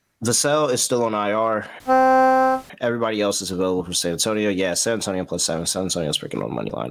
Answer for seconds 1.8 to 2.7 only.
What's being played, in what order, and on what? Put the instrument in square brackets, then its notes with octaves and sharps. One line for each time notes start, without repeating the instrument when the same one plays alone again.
[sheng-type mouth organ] C4